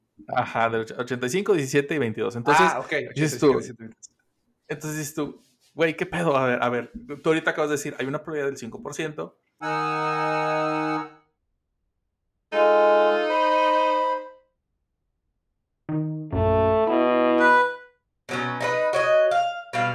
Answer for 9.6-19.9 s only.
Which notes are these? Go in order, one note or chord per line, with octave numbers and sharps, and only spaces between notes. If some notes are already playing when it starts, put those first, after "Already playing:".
D#3 D#4 F#5 G#5 E6
G#3 D#4 F4 A4
C5 B5
D#3
A#1 F#2 A3
B2 E4
B4
B2 F#3 C#4
D#4 E4 B4
F#4 C#5 D#5
F5
B2 G3 F5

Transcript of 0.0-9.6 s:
Ajá, del 85, 17 y 22. Entonces, ah, ok. 85, entonces dices tú, güey, ¿qué pedo? A ver, a ver, tú ahorita acabas de decir, hay una probabilidad del 5%.